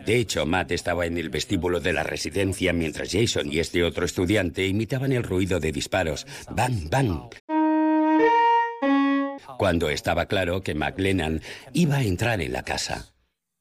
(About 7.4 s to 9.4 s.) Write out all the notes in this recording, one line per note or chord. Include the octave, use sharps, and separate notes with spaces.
D#4
A#4
C#4